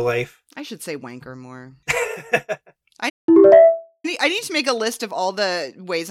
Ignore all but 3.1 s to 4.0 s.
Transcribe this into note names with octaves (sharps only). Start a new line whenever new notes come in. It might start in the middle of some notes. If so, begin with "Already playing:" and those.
E4
G4
D5
E5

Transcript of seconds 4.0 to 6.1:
need I need to make a list of all the ways